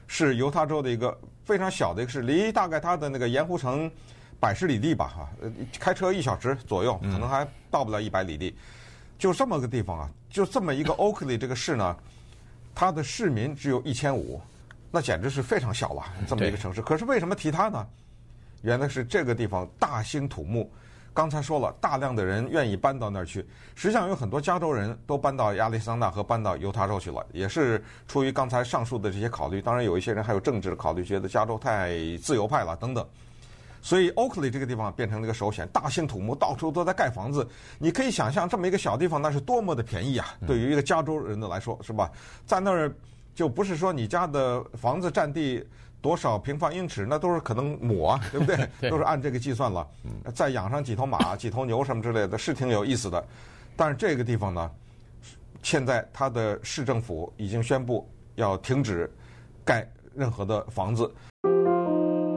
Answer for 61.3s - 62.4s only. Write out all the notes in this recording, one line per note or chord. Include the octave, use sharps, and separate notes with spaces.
F3 G4
F4
D#4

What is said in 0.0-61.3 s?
是犹他州的一个非常小的一个市，离大概它的那个盐湖城百十里地吧，哈，呃，开车一小时左右，可能还到不了一百里地，就这么个地方啊，就这么一个 Oakley 这个市呢，它的市民只有一千五，那简直是非常小了，这么一个城市。可是为什么提它呢？原来是这个地方大兴土木。刚才说了，大量的人愿意搬到那儿去。实际上有很多加州人都搬到亚利桑那和搬到犹他州去了，也是出于刚才上述的这些考虑。当然，有一些人还有政治的考虑，觉得加州太自由派了等等。所以，Oakley 这个地方变成了一个首选，大兴土木，到处都在盖房子。你可以想象，这么一个小地方，那是多么的便宜啊！对于一个加州人的来说，是吧？在那儿就不是说你家的房子占地。多少平方英尺？那都是可能亩啊， 对不对？对都是按这个计算了。再养上几头马、几头牛什么之类的，是挺有意思的。但是这个地方呢，现在它的市政府已经宣布要停止盖任何的房子。